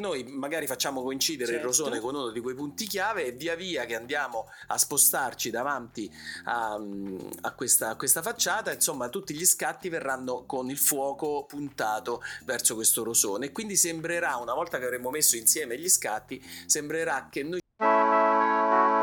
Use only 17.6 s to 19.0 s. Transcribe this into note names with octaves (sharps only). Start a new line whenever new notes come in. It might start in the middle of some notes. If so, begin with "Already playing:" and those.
A3 C#4 E4 E5
E5
C#5
F#4